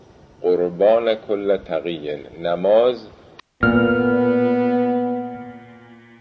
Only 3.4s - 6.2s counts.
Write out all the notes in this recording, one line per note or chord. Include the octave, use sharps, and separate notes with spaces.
A#2 B3 F6